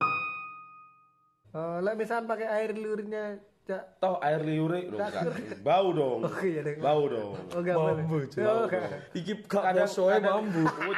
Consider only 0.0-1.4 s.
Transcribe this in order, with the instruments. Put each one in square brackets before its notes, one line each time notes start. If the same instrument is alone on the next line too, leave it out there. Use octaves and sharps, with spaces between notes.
[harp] D#6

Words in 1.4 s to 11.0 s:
Oh, lah misalkan pakai air liurnya Cak. Toh air liurnya loh, enggak. bau dong. Oh, iya deh. Bau dong. Oh, enggak. Bambu. Oh, enggak. Iki kak posoe bambu.